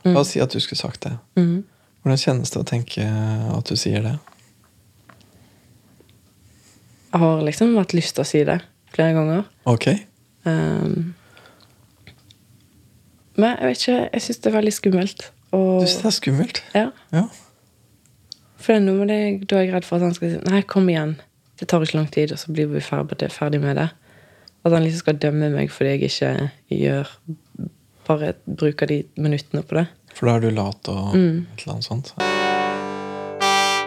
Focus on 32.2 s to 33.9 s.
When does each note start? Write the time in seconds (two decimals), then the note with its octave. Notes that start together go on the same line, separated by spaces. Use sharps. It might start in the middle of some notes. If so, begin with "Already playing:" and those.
Already playing: G2 D3 F#3 G3 F#4
33.41 G3 G4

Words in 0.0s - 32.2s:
La oss si at du skulle sagt det. Mm. Hvordan kjennes det å tenke at du sier det? Jeg har liksom hatt lyst til å si det flere ganger. Ok. Um, men jeg vet ikke, jeg syns det er veldig skummelt. Og, Du synes det er skummelt? ja, Ja. for noe med det, da er jeg redd for at han skal si Nei, kom igjen. Det tar ikke lang tid, og så blir vi ferdig, ferdig med det. At han liksom skal dømme meg fordi jeg ikke gjør Bare bruker de minuttene på det. For da er du lat og Mm. et eller annet sånt?